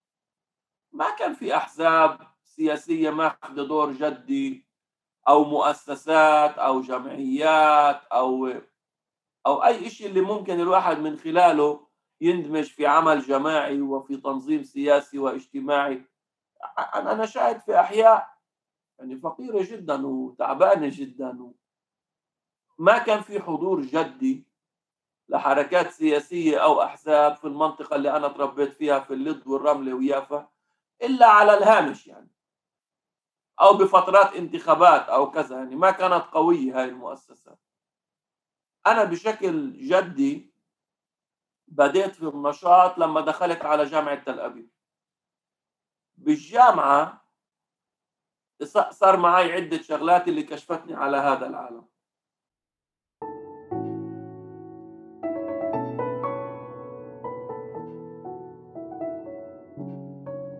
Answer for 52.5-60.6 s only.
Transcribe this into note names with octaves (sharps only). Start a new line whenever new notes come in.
A4 A5
A2 E3 C#4 F#4 F#5
E4 E5
C#5
C#5
E4 E5
B2 A3 C#4 A4 A5
B4 B5
C#5 C#6
B4 B5
A4 A5
E3 B3 A4 A5
F#4 F#5
E4 E5
F#5
E4 E5
C#5
C#3 F#3 C#4
C#5